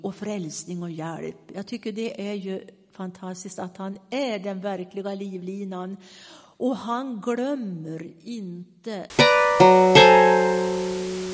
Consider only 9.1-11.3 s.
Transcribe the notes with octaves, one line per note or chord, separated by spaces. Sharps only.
B4 D5 A#5
F#3
A4 C5 G#5 A#5